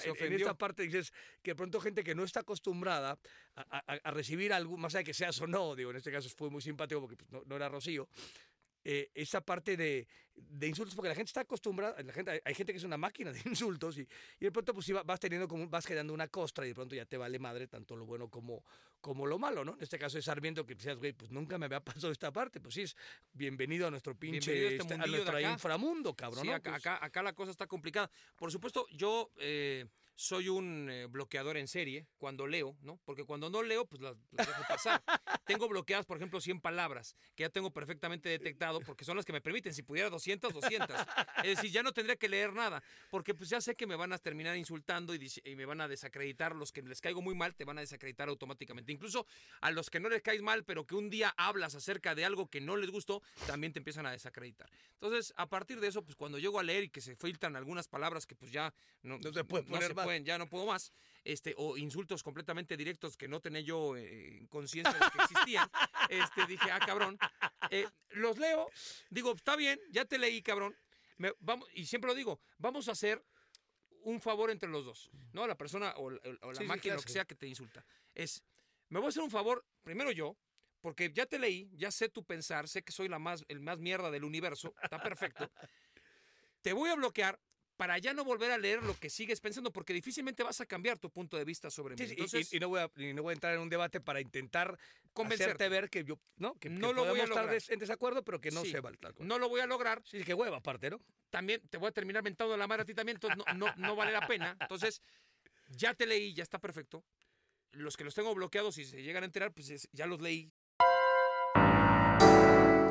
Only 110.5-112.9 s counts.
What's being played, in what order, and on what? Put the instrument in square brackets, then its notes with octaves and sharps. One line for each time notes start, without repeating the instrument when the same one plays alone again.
[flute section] C5 [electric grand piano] F5 B5
[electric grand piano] A1 G2 [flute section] A#5
[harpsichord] D3 G3 G4 [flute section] C#4 E4 F#4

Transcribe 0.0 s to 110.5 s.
En, esta parte dices que de pronto gente que no está acostumbrada a, a- a recibir algo, más allá de que seas o no, digo, en este caso fue muy simpático porque pues, no, no era Rocío, eh, esa parte de, de insultos, porque la gente está acostumbrada, la gente, hay, gente que es una máquina de insultos y, y de pronto pues sí, vas teniendo como, vas generando una costra y de pronto ya te vale madre tanto lo bueno como, como lo malo, ¿no? En este caso es Sarmiento que decías, güey, pues nunca me había pasado esta parte, pues sí, es bienvenido a nuestro pinche, a este a nuestro inframundo, cabrón, Sí, ¿no? acá, Pues, acá, acá la cosa está complicada. Por supuesto, yo eh, soy un eh, bloqueador en serie cuando leo, ¿no? Porque cuando no leo, pues las, las dejo pasar. tengo bloqueadas, por ejemplo, 100 palabras, que ya tengo perfectamente detectado, porque son las que me permiten. Si pudiera 200, 200. Es decir, ya no tendría que leer nada, porque pues ya sé que me van a terminar insultando y, me van a desacreditar. Los que les caigo muy mal, te van a desacreditar automáticamente. Incluso a los que no les caes mal, pero que un día hablas acerca de algo que no les gustó, también te empiezan a desacreditar. Entonces, a partir de eso, pues cuando llego a leer y que se filtran algunas palabras que pues ya no, No se puede poner se más. Ya no puedo más, este, o insultos completamente directos que no tenía yo eh, en conciencia de que existían, este, dije, ah, cabrón, eh, los leo, digo, está bien, ya te leí, cabrón, me- vamos, y siempre lo digo, vamos a hacer un favor entre los dos, ¿no? La persona o, la- o la Sí, sí, máquina, claro, lo que sí. sea que te insulta. Es, me voy a hacer un favor, primero yo, porque ya te leí, ya sé tu pensar, sé que soy la más, el más mierda del universo, está perfecto. te voy a bloquear para ya no volver a leer lo que sigues pensando, porque difícilmente vas a cambiar tu punto de vista sobre mí. sí, Entonces, y, y no voy a, y no voy a entrar en un debate para intentar Convencerte. hacerte ver que yo no que, que No lo voy a estar en desacuerdo pero que no sí, se va a tal no lo voy a lograr. Sí, que hueva aparte, ¿no? También te voy a terminar mentando la madre a ti también, entonces no, no, no vale la pena. Entonces, ya te leí, ya está perfecto. Los que los tengo bloqueados y se llegan a enterar, pues es- ya los leí,